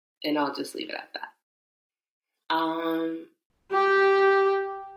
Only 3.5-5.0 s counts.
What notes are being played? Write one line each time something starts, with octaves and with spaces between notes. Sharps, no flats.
G4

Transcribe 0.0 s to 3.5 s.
And I'll just leave it at that. Um,